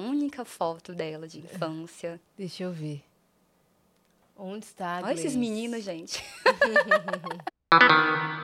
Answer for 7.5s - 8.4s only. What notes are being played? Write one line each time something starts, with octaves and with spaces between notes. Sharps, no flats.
E3
B3
D#3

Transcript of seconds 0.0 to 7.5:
única foto dela de infância. Deixa eu ver. Onde está a Olha esses meninos, gente.